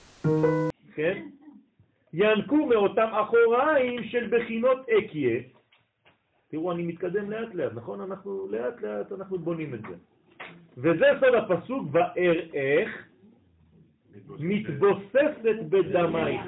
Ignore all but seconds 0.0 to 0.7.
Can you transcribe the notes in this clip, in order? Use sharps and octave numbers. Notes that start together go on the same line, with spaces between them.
D#3 A#4
B4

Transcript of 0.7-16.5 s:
כן, ינקו מאותם אחוריים של בחינות אקיה. תראו, אני מתקדם לאט לאט, נכון? אנחנו לאט לאט אנחנו בונים את זה. וזה סוד הפסוק, ואראך מתבוססת בדמייך.